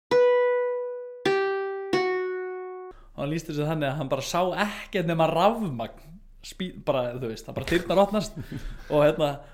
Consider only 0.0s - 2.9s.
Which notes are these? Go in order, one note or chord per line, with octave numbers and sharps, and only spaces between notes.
B4
G4
F#4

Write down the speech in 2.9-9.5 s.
og hann líst þannig að hann bara sá ekkert nema rafmagn spí, bara þú veist, það bara dyrnar opnast. Og hérna